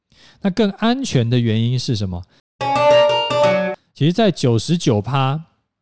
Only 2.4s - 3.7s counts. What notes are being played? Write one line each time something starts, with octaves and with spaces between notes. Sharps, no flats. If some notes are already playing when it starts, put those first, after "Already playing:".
C#4
D4
A#4
A#4
D4
F#3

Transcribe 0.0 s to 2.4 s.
那更安全的原因是什么？